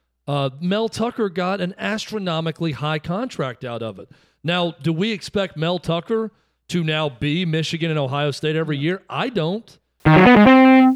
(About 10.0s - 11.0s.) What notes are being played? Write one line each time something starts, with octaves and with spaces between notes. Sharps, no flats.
D#3
F#3
B3
G#3
C4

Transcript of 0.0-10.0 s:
Uh, Mel Tucker got an astronomically high contract out of it. Now, do we expect Mel Tucker to now be Michigan and Ohio State every year? I don't.